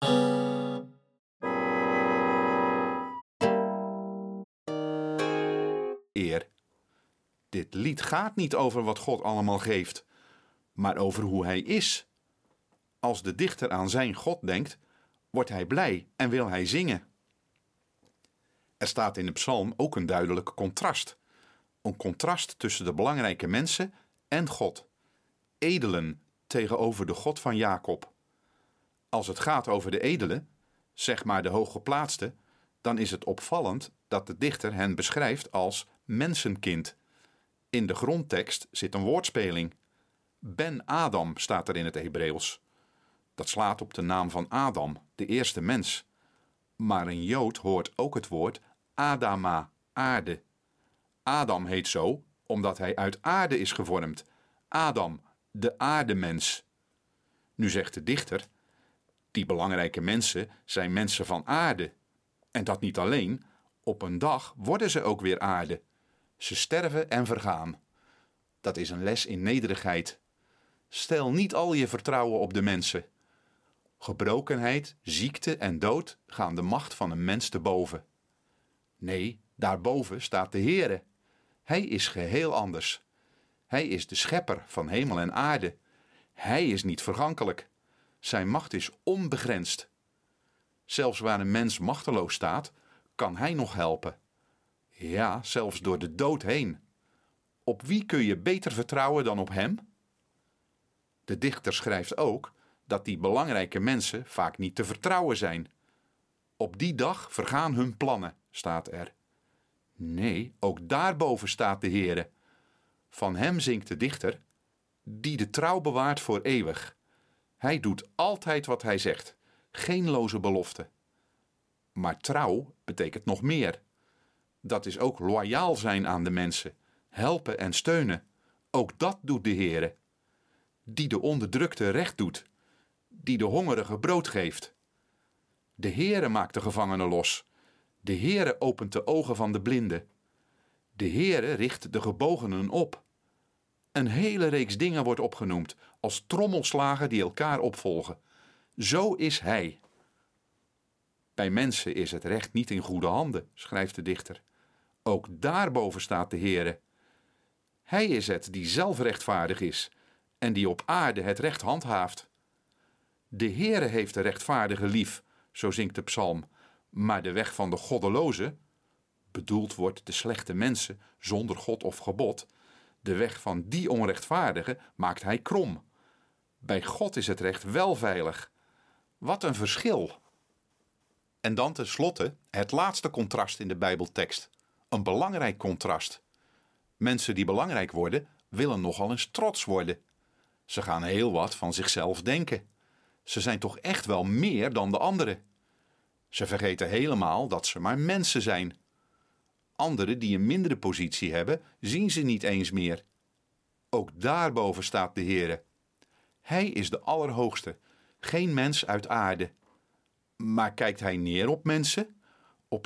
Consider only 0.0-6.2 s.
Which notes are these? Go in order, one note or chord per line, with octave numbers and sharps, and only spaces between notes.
C#3 G3 B3
G2 A#2 F#3 C4 G#4 B5
G3 A#3 E4
D#3 D5
C4 F#4 G#4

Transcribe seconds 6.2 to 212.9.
eer. Dit lied gaat niet over wat God allemaal geeft, maar over hoe hij is. Als de dichter aan zijn God denkt, wordt hij blij en wil hij zingen. Er staat in de psalm ook een duidelijk contrast. Een contrast tussen de belangrijke mensen en God. Edelen tegenover de God van Jacob. Als het gaat over de edelen, zeg maar de hooggeplaatste, dan is het opvallend dat de dichter hen beschrijft als mensenkind. In de grondtekst zit een woordspeling. Ben Adam staat er in het Hebreeuws. Dat slaat op de naam van Adam, de eerste mens. Maar een Jood hoort ook het woord Adama, aarde. Adam heet zo omdat hij uit aarde is gevormd. Adam, de aardemens. Nu zegt de dichter: die belangrijke mensen zijn mensen van aarde. En dat niet alleen, op een dag worden ze ook weer aarde. Ze sterven en vergaan. Dat is een les in nederigheid. Stel niet al je vertrouwen op de mensen. Gebrokenheid, ziekte en dood gaan de macht van een mens te boven. Nee, daarboven staat de Heere. Hij is geheel anders. Hij is de schepper van hemel en aarde. Hij is niet vergankelijk. Zijn macht is onbegrensd. Zelfs waar een mens machteloos staat, kan hij nog helpen. Ja, zelfs door de dood heen. Op wie kun je beter vertrouwen dan op hem? De dichter schrijft ook dat die belangrijke mensen vaak niet te vertrouwen zijn. Op die dag vergaan hun plannen, staat er. Nee, ook daarboven staat de Heere. Van hem zingt de dichter, die de trouw bewaart voor eeuwig. Hij doet altijd wat hij zegt, geen loze belofte. Maar trouw betekent nog meer. Dat is ook loyaal zijn aan de mensen, helpen en steunen. Ook dat doet de Heere. Die de onderdrukte recht doet, die de hongerige brood geeft. De Heere maakt de gevangenen los. De Heere opent de ogen van de blinden. De Heere richt de gebogenen op. Een hele reeks dingen wordt opgenoemd als trommelslagen die elkaar opvolgen. Zo is Hij. Bij mensen is het recht niet in goede handen, schrijft de dichter. Ook daarboven staat de Heere. Hij is het die zelf rechtvaardig is en die op aarde het recht handhaaft. De Heere heeft de rechtvaardige lief, zo zingt de psalm, maar de weg van de goddeloze, bedoeld wordt de slechte mensen zonder God of gebod, de weg van die onrechtvaardige maakt hij krom. Bij God is het recht wel veilig. Wat een verschil! En dan tenslotte het laatste contrast in de Bijbeltekst. Een belangrijk contrast. Mensen die belangrijk worden, willen nogal eens trots worden. Ze gaan heel wat van zichzelf denken. Ze zijn toch echt wel meer dan de anderen. Ze vergeten helemaal dat ze maar mensen zijn. Anderen die een mindere positie hebben, zien ze niet eens meer. Ook daarboven staat de Heere. Hij is de Allerhoogste, geen mens uit aarde. Maar kijkt hij neer op mensen, op